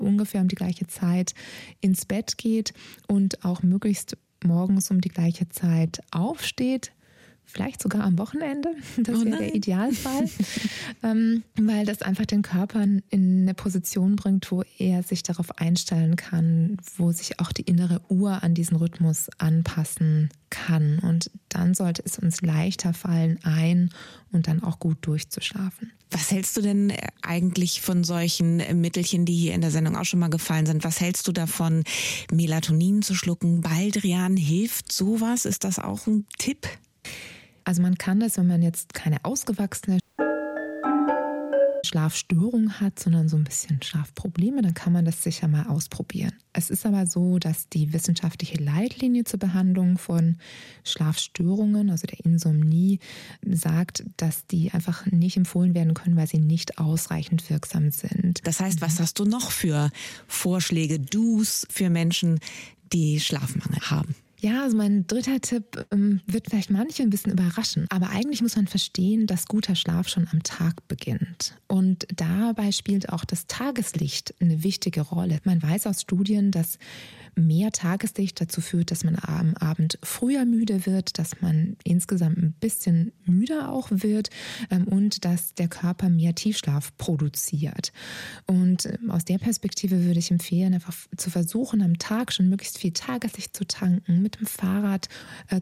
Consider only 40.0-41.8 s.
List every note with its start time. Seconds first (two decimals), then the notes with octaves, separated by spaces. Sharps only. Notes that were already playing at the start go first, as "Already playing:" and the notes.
40.19 D#4 A4 B4 D5
40.56 D#5
40.83 C#4 D4 F#4 G#5 E6
41.07 F4 B4 C5 D5 A5
41.53 C#5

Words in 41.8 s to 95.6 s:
Schlafstörung hat, sondern so ein bisschen Schlafprobleme, dann kann man das sicher mal ausprobieren. Es ist aber so, dass die wissenschaftliche Leitlinie zur Behandlung von Schlafstörungen, also der Insomnie, sagt, dass die einfach nicht empfohlen werden können, weil sie nicht ausreichend wirksam sind. Das heißt, was hast du noch für Vorschläge, Do's für Menschen, die Schlafmangel haben? Ja, also mein dritter Tipp ähm, wird vielleicht manche ein bisschen überraschen, aber eigentlich muss man verstehen, dass guter Schlaf schon am Tag beginnt. Und dabei spielt auch das Tageslicht eine wichtige Rolle. Man weiß aus Studien, dass mehr Tageslicht dazu führt, dass man am Abend früher müde wird, dass man insgesamt ein bisschen müder auch wird ähm, und dass der Körper mehr Tiefschlaf produziert. Und ähm, aus der Perspektive würde ich empfehlen, einfach zu versuchen, am Tag schon möglichst viel Tageslicht zu tanken mit dem Fahrrad äh,